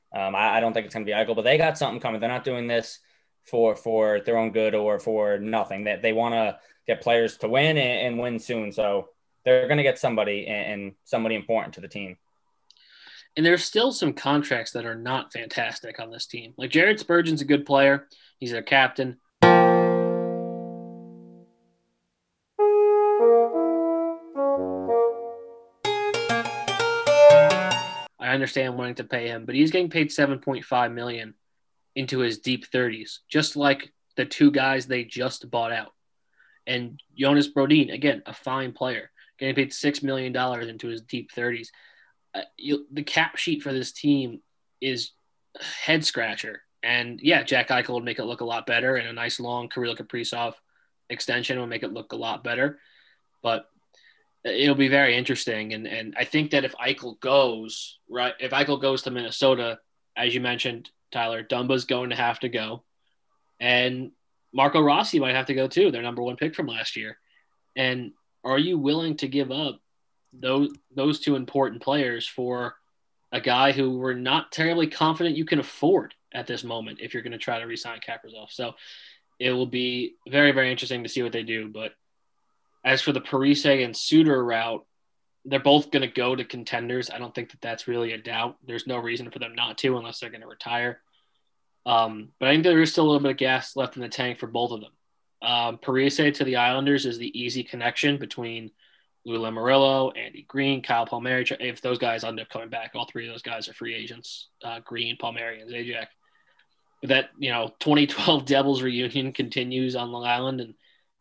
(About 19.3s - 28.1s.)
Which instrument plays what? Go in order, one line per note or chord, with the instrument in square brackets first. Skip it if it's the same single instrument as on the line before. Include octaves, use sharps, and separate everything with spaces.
[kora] F3 A#3 G5
[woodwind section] G#4
A#3
E4
C#4
F#2
A#3
[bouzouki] G#4
A#4
A#3
G#5
G4
A#4
D4
D#3
F#3
A#5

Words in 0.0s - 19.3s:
um, I, I, don't think it's going to be Eichel, but they got something coming. They're not doing this for for their own good or for nothing. That they, they want to get players to win and, and, win soon. So they're going to get somebody and, and somebody important to the team. And there's still some contracts that are not fantastic on this team. Like Jared Spurgeon's a good player. He's their captain.